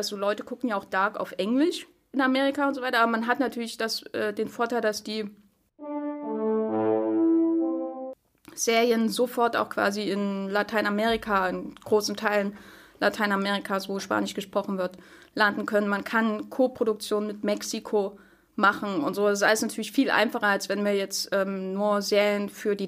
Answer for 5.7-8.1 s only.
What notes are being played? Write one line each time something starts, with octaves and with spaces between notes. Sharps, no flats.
D4
A3
A2
E4
C4